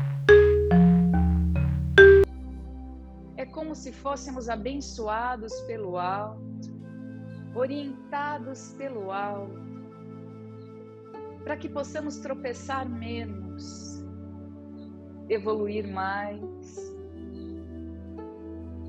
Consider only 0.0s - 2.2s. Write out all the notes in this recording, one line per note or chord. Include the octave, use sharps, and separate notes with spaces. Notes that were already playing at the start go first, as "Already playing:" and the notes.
Already playing: C#3
D#2 G#4
F3
D#2
C#3
D#2 G4